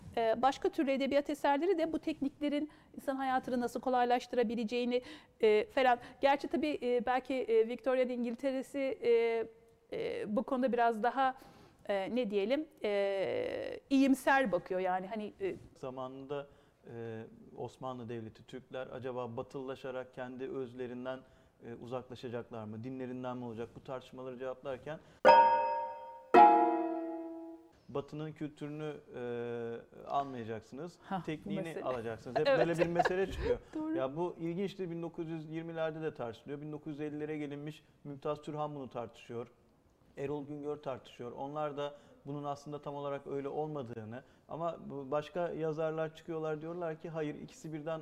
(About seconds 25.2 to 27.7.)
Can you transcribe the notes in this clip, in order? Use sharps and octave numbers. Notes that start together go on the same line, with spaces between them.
C5 D5 A#5
E4 F4 A#4 F5 G#5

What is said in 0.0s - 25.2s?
e, başka türlü edebiyat eserleri de bu tekniklerin insan hayatını nasıl kolaylaştırabileceğini e, falan. Gerçi tabii e, belki e, Victoria'nın İngiltere'si e, e, bu konuda biraz daha e, ne diyelim e, iyimser bakıyor yani hani e, Zamanında e, Osmanlı Devleti, Türkler acaba batılılaşarak kendi özlerinden e, uzaklaşacaklar mı, dinlerinden mi olacak bu tartışmaları cevaplarken